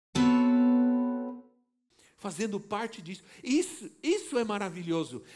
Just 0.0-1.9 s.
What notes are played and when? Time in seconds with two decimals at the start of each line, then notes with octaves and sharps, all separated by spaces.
0.15 B3 C4 F#4 A4 B4 C#5